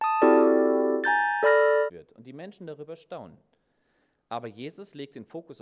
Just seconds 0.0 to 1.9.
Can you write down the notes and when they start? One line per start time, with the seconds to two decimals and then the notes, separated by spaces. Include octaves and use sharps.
0.01 A5 D#6
0.22 C4 E4 F#4 G4 A4 D5
1.04 G#5 A#5 G6 A6
1.43 A4 D5 B5 F6 A#6